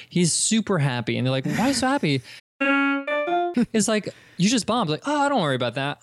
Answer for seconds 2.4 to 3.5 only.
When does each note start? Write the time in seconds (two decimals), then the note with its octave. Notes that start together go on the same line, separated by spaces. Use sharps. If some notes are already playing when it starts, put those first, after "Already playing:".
2.61 C#4
3.08 D5
3.27 F4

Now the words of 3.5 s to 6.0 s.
It's like you just bombed. Like, oh, I don't worry about that.